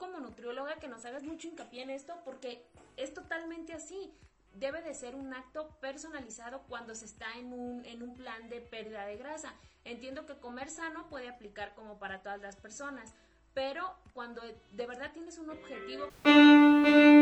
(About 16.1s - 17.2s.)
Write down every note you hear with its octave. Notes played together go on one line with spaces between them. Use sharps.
D4
D4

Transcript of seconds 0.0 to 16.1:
como nutrióloga que nos hagas mucho hincapié en esto porque es totalmente así. Debe de ser un acto personalizado cuando se está en un, en un plan de pérdida de grasa. Entiendo que comer sano puede aplicar como para todas las personas, pero cuando de verdad tienes un objetivo